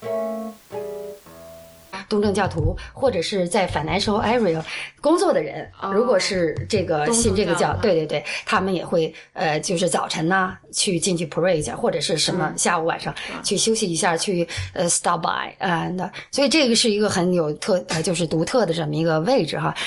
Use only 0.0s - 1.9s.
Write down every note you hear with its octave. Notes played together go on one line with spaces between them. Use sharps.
A3 A#3 C#4
E2 G3 G#4
E2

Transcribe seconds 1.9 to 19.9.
东正教徒，或者是在 financial area 工作的人，如果是这个信这个教，对对对，他们也会呃，就是早晨呐、去进去 pray 一下，或者是什么下午晚上 去休息一下，去呃 stop by 啊、那所以这个是一个很有特呃，就是独特的这么一个位置哈。